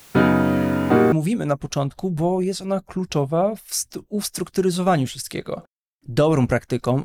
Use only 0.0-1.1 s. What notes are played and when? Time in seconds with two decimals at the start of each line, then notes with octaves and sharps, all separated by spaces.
0.15 F#2 C#3 F#3 B3 D#4
0.90 A#2 G3 A#3 D#4 F#4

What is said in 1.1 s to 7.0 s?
mówimy na początku, bo jest ona kluczowa w ustrukturyzowaniu wszystkiego. Dobrą praktyką,